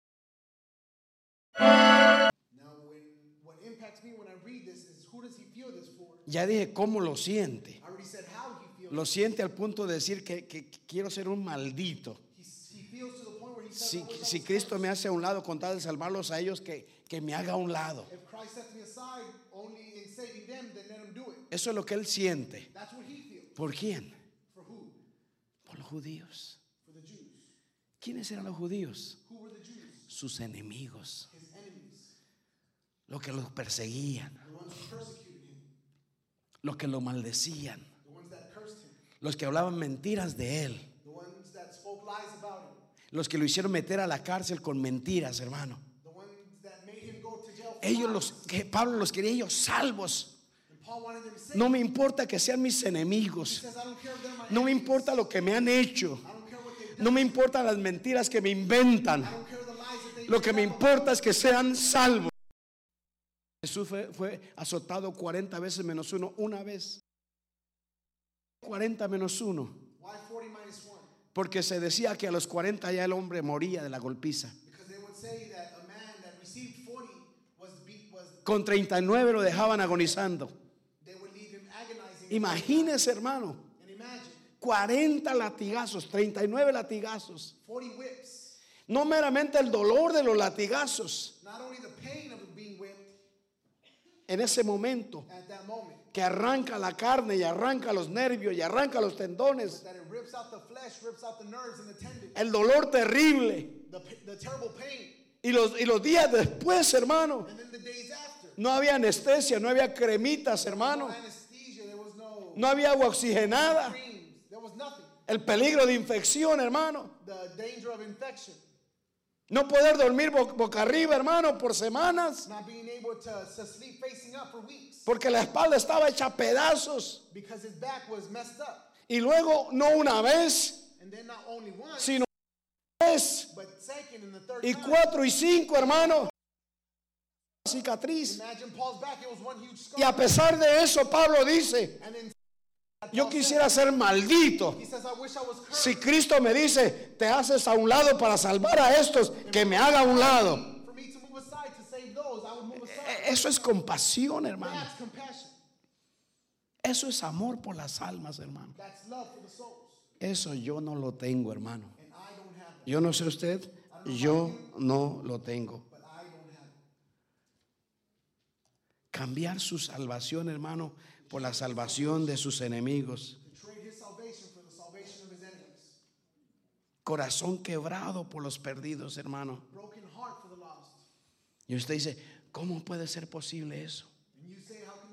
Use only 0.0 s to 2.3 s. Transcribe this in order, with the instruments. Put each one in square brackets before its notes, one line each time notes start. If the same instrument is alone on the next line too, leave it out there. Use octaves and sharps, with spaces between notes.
[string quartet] A3 C4 D4 [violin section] C#5 E5 F#6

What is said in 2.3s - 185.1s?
Now, when what impacts me when I read this Ya dije, ¿cómo lo siente? Lo siente al punto de decir que, que quiero ser un maldito. Si, Cristo me hace a un lado con tal de salvarlos a ellos, que, que me haga a un lado. If Christ sets me aside only in saving them, then let him do it. Eso es lo que él siente. ¿Por quién? Por los judíos. ¿Quiénes eran los judíos? Sus enemigos. Los que los perseguían. Los que lo maldecían. Los que hablaban mentiras de él. Los que lo hicieron meter a la cárcel con mentiras, hermano. Ellos los que Pablo los quería ellos salvos. No me importa que sean mis enemigos. No me importa lo que me han hecho. No me importan las mentiras que me inventan. Lo que me importa es que sean salvos. Jesús fue, fue azotado 40 veces menos uno, una vez. 40 menos uno. Why 40 minus 1? Porque se decía que a los 40 ya el hombre moría de la golpiza. Because they would say that a man that received 40 was beat was Con 39 lo dejaban agonizando. Imagínese, hermano. And imagine 40 latigazos, 39 latigazos. 40 whips. No meramente el dolor de los latigazos en ese momento, que arranca la carne y arranca los nervios y arranca los tendones. El dolor terrible. Y los, y los días después, hermano, no había anestesia, no había cremitas, No hermano. no había agua oxigenada. El peligro de infección, hermano. The danger of infection, No poder dormir bo- boca arriba, hermano, por semanas. not being able to, to sleep facing up for weeks Porque la espalda estaba hecha a pedazos. because his back was messed up. Y luego, no una vez, And then not only once, sino vez. but second and the third Y cuatro y cinco, hermano. Cicatriz. Imagine Paul's back, it was one huge scar. Y a pesar de eso, Pablo dice, And then yo quisiera ser maldito. Si Cristo me dice, te haces a un lado para salvar a estos, que me haga a un lado. Eso es compasión, hermano. Eso es amor por las almas, hermano. Eso yo no lo tengo, hermano. Yo no sé usted, yo no lo tengo. Cambiar su salvación, hermano, por la salvación de sus enemigos. Corazón quebrado por los perdidos, hermano. Y usted dice, ¿cómo puede ser posible eso?